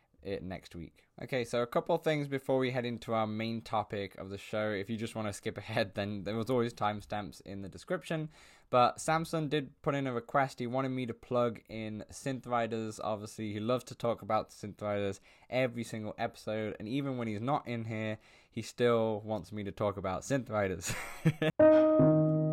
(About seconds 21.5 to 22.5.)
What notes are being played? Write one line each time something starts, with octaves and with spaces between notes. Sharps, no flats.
D#4
D#3